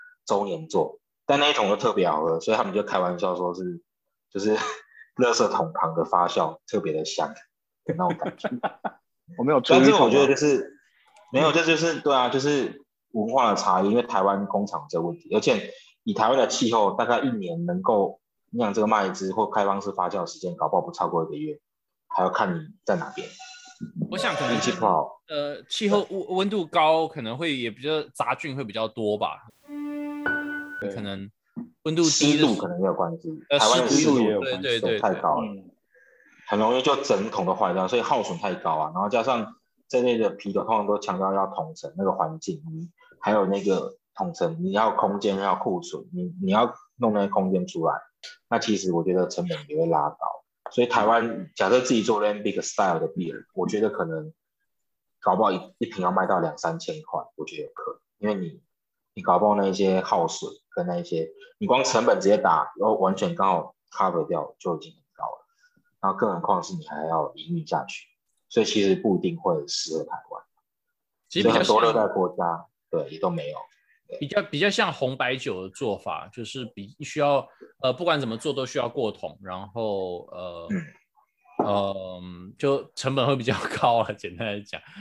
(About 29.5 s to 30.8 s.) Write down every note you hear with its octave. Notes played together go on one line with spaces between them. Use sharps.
D4
F#6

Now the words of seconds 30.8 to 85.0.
可能温度低度可能也有关系，呃台湾的湿湿度也有关对对对太高了，嗯，很容易就整桶都坏掉，所以耗损太高啊。然后加上这类的啤酒通常都强调要统称那个环境，你还有那个统称，你要空间要库存，你你要弄那些空间出来，那其实我觉得成本也会拉高。所以台湾假设自己做 Lambic Style 的 beer，我觉得可能 搞不好一一瓶要卖到两三千块，我觉得有可能，因为你 你搞不好那一些耗损跟那一些，你光成本直接打，然后完全刚好 cover 掉就已经很高了，然后更何况是你还要营运下去，所以其实不一定会适合台湾，其实很多热像带国家对也都没有。比较比较像红白酒的做法，就是比需要呃不管怎么做都需要过桶，然后呃呃就成本会比较 高了。简单来讲，